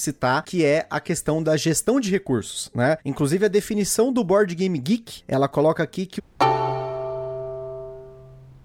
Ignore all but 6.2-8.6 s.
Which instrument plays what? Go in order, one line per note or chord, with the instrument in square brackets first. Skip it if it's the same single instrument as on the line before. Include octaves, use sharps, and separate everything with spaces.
[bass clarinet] C3 [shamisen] F#4 G4 A4